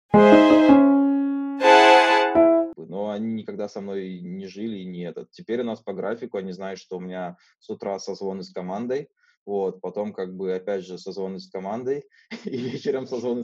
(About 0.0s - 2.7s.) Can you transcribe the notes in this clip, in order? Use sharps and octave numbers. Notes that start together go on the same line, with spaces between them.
G#3 G#4 C5 E5
D#4
D#4
C#4
E4 G#4 C5 F#5 A5
E4